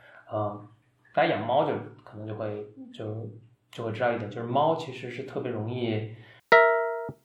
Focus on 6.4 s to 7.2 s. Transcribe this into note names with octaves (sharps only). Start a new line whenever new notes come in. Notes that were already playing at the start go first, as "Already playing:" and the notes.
A#4 E5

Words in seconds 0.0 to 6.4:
呃，大家养猫就可能就会就就会知道一点，就是猫其实是特别容易